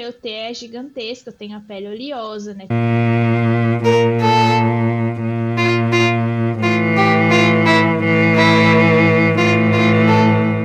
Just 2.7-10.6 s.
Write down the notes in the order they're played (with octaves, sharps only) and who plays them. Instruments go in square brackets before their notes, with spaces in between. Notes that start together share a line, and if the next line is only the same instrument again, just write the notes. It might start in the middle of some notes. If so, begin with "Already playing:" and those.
Already playing: [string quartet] A#2
A#2 A#4
A4
A#2
F4
F4
A2 E3 F4
G4
F4
E4
A2 E3
E4
A2 E3 F4
F4
A4